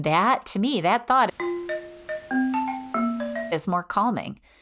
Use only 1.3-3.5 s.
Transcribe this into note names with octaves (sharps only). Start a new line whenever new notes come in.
F4
D#5
D#5
C4
A5
G5
A#3
D5
E5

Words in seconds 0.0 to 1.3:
that, to me, that thought